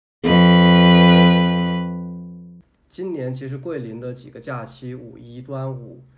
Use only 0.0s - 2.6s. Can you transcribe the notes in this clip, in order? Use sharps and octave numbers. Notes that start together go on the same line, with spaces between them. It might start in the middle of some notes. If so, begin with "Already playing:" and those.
F2 B4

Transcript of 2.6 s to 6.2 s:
今年其实桂林的几个假期，五一、端午，